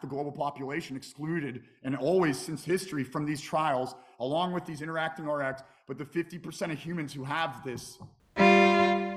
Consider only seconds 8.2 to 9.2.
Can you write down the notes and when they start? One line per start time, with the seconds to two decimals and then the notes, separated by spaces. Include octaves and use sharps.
8.37 G3 F4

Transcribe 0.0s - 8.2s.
the global population excluded, and always since history from these trials, along with these interacting RX, but the 50% of humans who have this